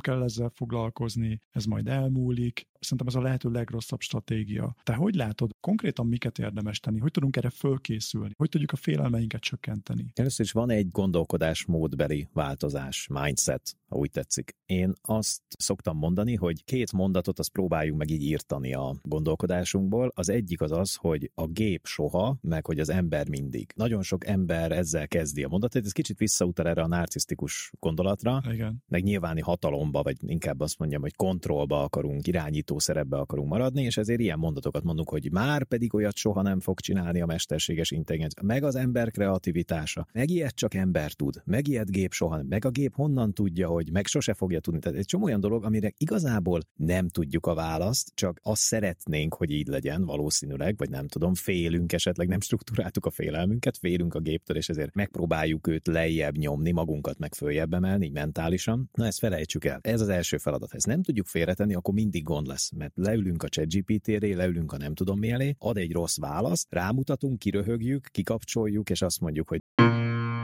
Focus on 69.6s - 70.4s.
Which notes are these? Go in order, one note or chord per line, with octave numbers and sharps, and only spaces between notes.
A#2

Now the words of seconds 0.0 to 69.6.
kell ezzel foglalkozni, ez majd elmúlik, szerintem ez a lehető legrosszabb stratégia. Te hogy látod, konkrétan miket érdemes tenni? Hogy tudunk erre fölkészülni? Hogy tudjuk a félelmeinket csökkenteni? Először is van egy gondolkodásmódbeli változás, mindset, ha úgy tetszik. Én azt szoktam mondani, hogy két mondatot azt próbáljunk meg így írtani a gondolkodásunkból. Az egyik az az, hogy a gép soha, meg hogy az ember mindig. Nagyon sok ember ezzel kezdi a mondatot, ez kicsit visszautal erre a narcisztikus gondolatra, Igen. meg nyilváni hatalomba, vagy inkább azt mondjam, hogy kontrollba akarunk, irányító szerepbe akarunk maradni, és ezért ilyen mondatokat mondunk, hogy már pedig olyat soha nem fog csinálni a mesterséges intelligencia, meg az ember kreativitása, meg ilyet csak ember tud, meg ilyet gép soha, meg a gép honnan tudja, hogy meg sose fogja tudni. Tehát egy csomó olyan dolog, amire igazából nem tudjuk a választ, csak azt szeretnénk, hogy így legyen valószínűleg, vagy nem tudom, félünk esetleg, nem struktúráltuk a félelmünket, félünk a géptől, és ezért megpróbáljuk őt lejjebb nyomni, magunkat meg följebb emelni, mentálisan. Na ezt felejtsük el. Ez az első feladat. Ha ezt nem tudjuk félretenni, akkor mindig gond lesz, mert leülünk a ChatGPT-re, leülünk a nem tudom mi elé, ad egy rossz választ, rámutatunk, kiröhögjük, kikapcsoljuk, és azt mondjuk, hogy